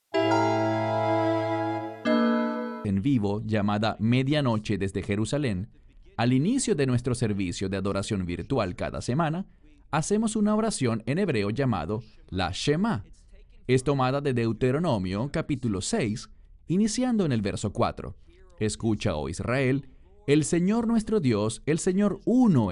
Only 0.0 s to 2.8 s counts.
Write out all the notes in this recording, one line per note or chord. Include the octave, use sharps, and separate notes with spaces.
A2 E4 G4 F5 G#5
G5 A#5 F6
A#3 D4 A4 B4 D#5